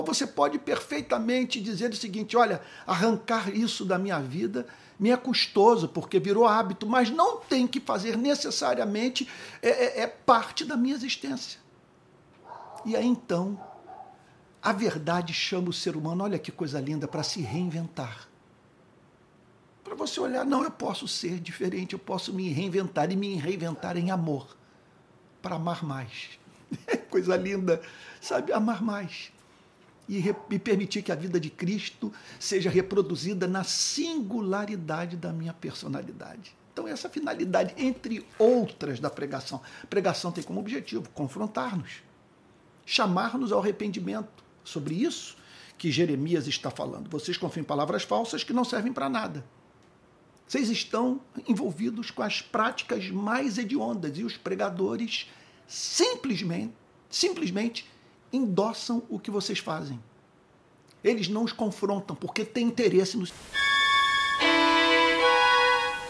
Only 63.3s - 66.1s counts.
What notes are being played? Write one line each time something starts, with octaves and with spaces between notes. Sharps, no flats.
C#6 G#6 A6
D4 E4 B4 C6
B4 G#5 A#5 C#6